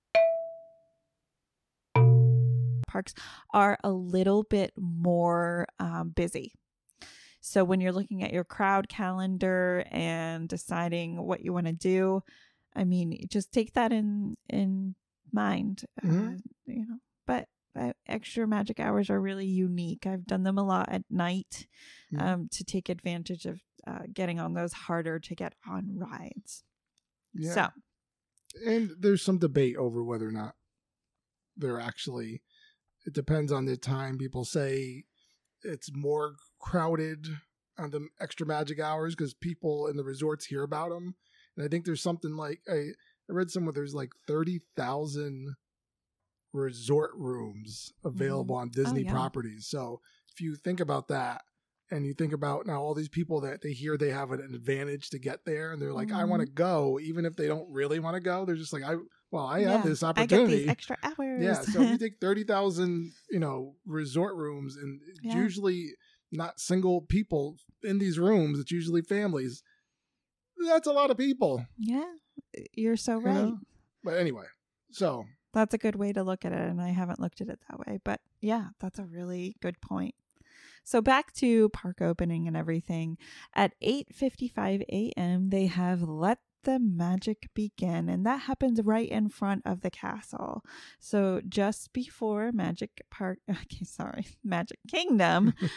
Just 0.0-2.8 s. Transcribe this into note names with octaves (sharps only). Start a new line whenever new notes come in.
E5
B2